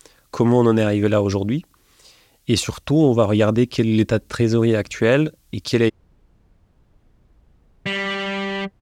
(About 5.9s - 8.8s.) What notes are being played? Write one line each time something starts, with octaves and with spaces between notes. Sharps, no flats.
G3